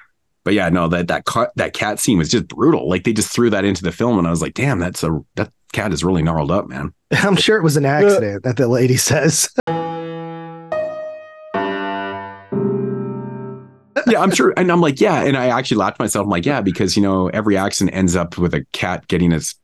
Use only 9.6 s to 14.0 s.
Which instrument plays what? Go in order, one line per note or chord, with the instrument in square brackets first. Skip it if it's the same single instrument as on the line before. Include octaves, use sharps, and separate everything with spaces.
[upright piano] E3
D#5
G2
A#1 G2 C3 G#3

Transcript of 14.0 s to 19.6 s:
yeah, I'm sure. And I'm like, yeah. And I actually laughed myself. I'm like, yeah, because, you know, every accident ends up with a cat getting its